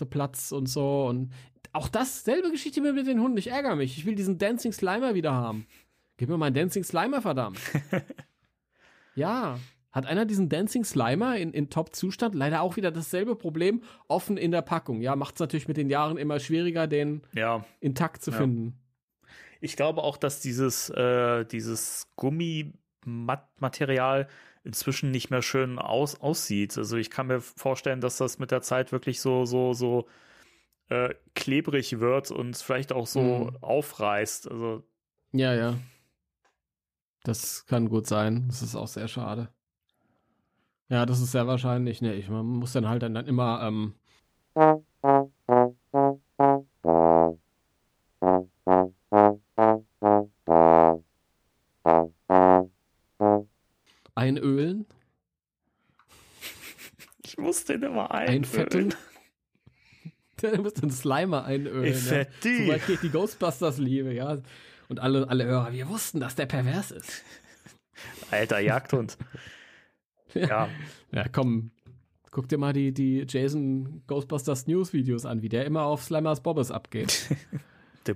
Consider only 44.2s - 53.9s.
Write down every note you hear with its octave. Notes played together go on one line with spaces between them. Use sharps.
D#3
C#3
B2
C#3
C#3
E2
F#2
F#2
G#2
A2
G#2
E2
E2
F#2
G#2